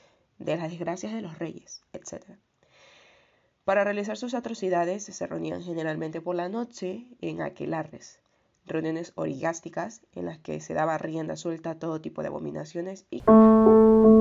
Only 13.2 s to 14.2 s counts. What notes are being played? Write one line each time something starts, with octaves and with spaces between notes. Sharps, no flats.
A3
A4
A3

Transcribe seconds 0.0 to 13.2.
de las desgracias de los reyes, etc. Para realizar sus atrocidades se reunían generalmente por la noche en aquelarres, reuniones origásticas en las que se daba rienda suelta a todo tipo de abominaciones y